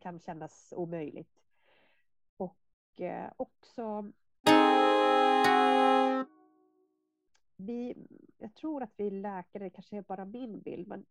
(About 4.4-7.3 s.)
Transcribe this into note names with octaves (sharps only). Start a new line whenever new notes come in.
C4 D#4 G#4 A4
F#4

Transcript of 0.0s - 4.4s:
kan kännas omöjligt. Och eh, också,